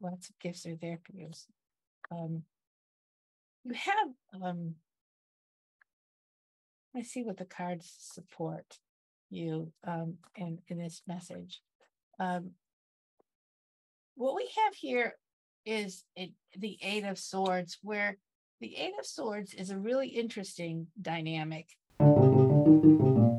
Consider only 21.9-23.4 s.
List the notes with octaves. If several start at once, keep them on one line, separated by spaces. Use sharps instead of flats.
D3
C3
C3
D3
D#3
D#3
C3
A#2